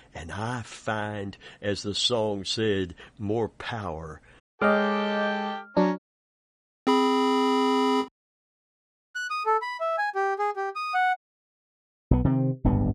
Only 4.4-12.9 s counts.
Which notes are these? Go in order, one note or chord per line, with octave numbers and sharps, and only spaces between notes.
G#3 G4 A4 C#5 D#5 G5 D6 F6
F#3 C#4 D4 A#5
C4 G#4 B5
F#6
D#6
A4
B5
E5
G#5
G4
G#4
G4
D#6
F#5
B1 B3
C3 D#3 F3 C4
D1 G#1 G2 B3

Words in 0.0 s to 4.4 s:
And I find, as the song said, more power